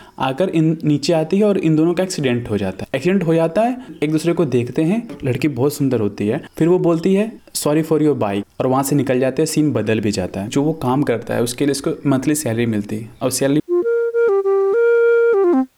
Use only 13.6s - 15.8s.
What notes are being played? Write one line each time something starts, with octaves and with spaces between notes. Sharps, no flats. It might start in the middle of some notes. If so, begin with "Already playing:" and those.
F4
A#4
A#4
G4
G4
A#4
G4
F4
C4